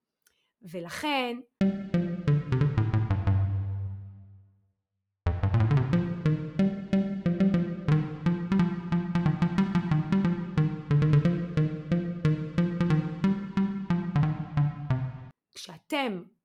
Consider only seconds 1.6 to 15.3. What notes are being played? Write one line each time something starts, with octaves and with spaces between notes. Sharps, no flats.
G3
F3
D3
C3
D3
A2
A2
G2
G2
F2
G2
A#2
A2
D3
C3
F3
D#3
G3
G3
F3
G3
F3
D3
D#3
F3
G3
F3
F3
F3
D#3
F3
G3
F3
D#3
G3
F3
D#3
D3
D#3
D3
F3
D#3
F3
D#3
F3
F3
D#3
G3
G3
F3
D3
D#3
D3
C3